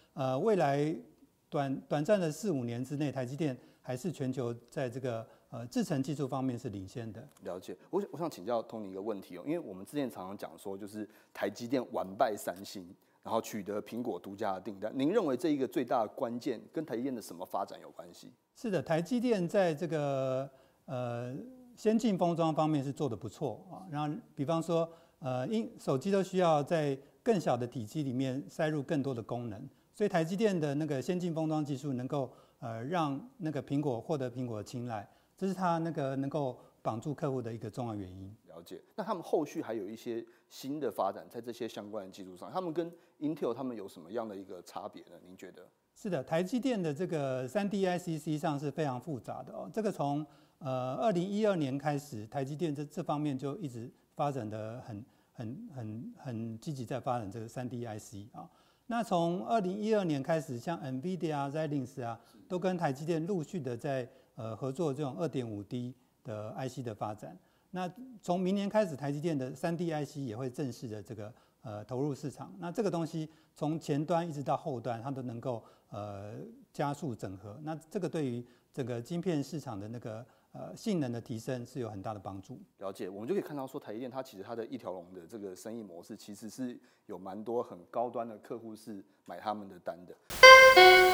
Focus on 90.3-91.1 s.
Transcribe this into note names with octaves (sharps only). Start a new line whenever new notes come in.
C5
F#4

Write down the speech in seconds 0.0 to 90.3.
呃，未来短短暂的四五年之内，台积电还是全球在这个呃制程技术方面是领先的。了解，我想我想请教 Tony 一个问题哦，因为我们之前常常讲说，就是台积电完败三星，然后取得苹果独家的订单。您认为这一个最大的关键跟台积电的什么发展有关系？是的，台积电在这个呃先进封装方面是做得不错啊。然后比方说，呃，因手机都需要在更小的体积里面塞入更多的功能，所以台积电的那个先进封装技术能够呃让那个苹果获得苹果的青睐，这是它那个能够绑住客户的一个重要原因。了解。那他们后续还有一些新的发展在这些相关的技术上，他们跟 Intel 他们有什么样的一个差别呢？您觉得？是的，台积电的这个三 D IC 实际上是非常复杂的哦。这个从 呃二零一二年开始，台积电这这方面就一直发展的很很很很积极，在发展这个三 D IC 啊。那从二零一二年开始，像 NVIDIA 啊、Xilinx 啊，都跟台积电陆续的在呃合作这种二点五 D 的 IC 的发展。那从明年开始，台积电的三 D IC 也会正式的这个呃投入市场。那这个东西从前端一直到后端，它都能够呃加速整合。那这个对于整个晶片市场的那个呃性能的提升是有很大的帮助。了解，我们就可以看到说，台积电它其实它的一条龙的这个生意模式，其实是有蛮多很高端的客户是买他们的单的。